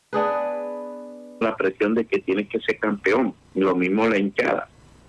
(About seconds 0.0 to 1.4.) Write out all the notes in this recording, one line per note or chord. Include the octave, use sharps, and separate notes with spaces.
B3 D4 G#4 B4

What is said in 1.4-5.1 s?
la presión de que tienes que ser campeón. Y lo mismo la hinchada.